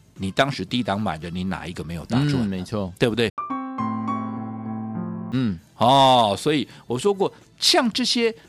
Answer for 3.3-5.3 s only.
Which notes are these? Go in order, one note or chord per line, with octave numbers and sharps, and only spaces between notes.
D6
C4 C#6
A2 C6
C4 C#6
A2
A2
F3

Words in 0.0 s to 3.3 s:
你当时低档买的，你哪一个没有打住？嗯，没错，对不对？